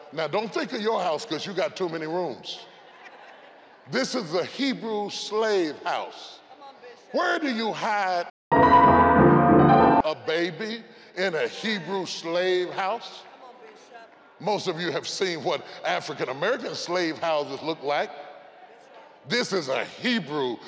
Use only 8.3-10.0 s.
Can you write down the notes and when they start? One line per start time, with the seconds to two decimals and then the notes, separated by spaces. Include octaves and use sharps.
8.52 E2 C#3 E3 A#5
8.63 B5
8.73 B5
8.84 E2 C#3 E3 B5
9.15 D#2 D3 F3
9.48 D#2 D3 F3
9.59 F#5
9.69 G5
9.79 C#3 E3 A5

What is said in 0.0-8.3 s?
now don't think of your house because you got too many rooms. This is a Hebrew slave house. Where do you hide